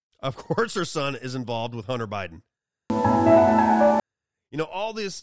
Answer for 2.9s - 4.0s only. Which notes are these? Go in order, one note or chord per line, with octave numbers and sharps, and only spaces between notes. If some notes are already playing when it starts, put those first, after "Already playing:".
Already playing: A2 B3 A5
A2 G#5
A2 E5
F#5
A3 A5
G#5
A3 F#5
D5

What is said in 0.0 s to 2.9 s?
Of course, her son is involved with Hunter Biden.